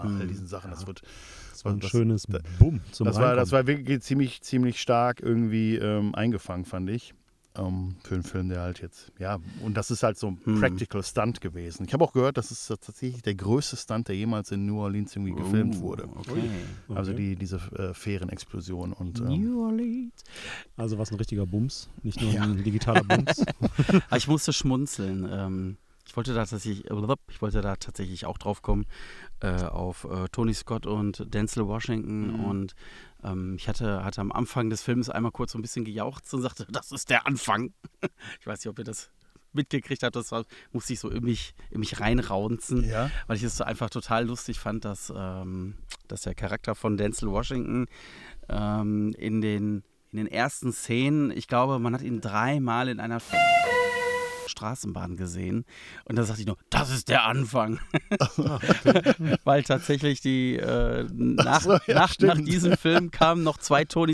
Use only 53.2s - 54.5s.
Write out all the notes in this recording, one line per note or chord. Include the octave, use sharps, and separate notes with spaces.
F5
B4